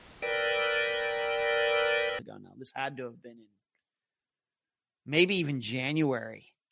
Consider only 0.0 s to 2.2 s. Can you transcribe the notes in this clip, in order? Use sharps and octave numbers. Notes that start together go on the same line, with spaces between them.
A#4 B4 D5 G5 E6